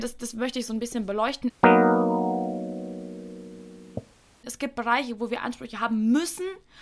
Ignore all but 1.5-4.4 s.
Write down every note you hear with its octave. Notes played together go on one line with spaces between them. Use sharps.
F#3 A#3 B3 D#4 A#4 B4